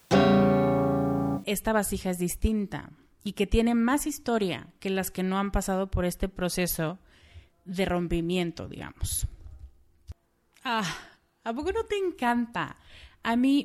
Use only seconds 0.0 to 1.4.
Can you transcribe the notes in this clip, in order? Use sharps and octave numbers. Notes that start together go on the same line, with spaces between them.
E2 C#3 G3 C#5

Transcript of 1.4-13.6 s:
esta vasija es distinta y que tiene más historia que las que no han pasado por este proceso de rompimiento, digamos. Ah, ¿a poco no te encanta? A mí